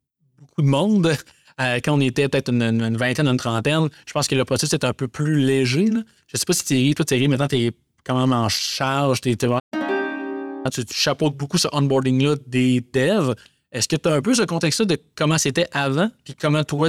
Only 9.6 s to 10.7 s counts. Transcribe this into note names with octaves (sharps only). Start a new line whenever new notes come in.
D#4
C#4
G4